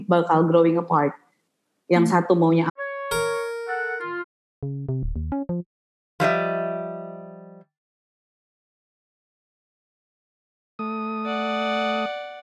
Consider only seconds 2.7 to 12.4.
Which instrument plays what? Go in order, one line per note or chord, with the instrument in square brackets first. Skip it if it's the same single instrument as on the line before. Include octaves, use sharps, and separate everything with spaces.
[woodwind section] C#5
[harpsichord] A#4
[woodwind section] A4 F#5
F4
[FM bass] C#3
C3
D1
D#2
C#4
F3
[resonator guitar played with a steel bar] F3 G3 D#5 E5
[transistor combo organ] A3 D#6
[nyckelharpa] D5 F#5